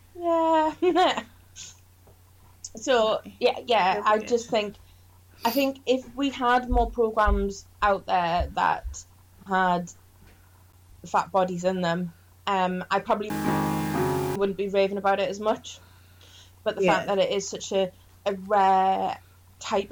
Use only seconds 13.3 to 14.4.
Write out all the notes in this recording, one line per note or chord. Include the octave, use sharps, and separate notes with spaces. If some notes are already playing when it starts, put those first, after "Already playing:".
Already playing: F2 D#3 G#3
F2 D#3 G#3
F2 C#3 F#3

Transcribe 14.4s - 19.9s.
wouldn't be raving about it as much. But the Yeah. fact that it is such a, a rare type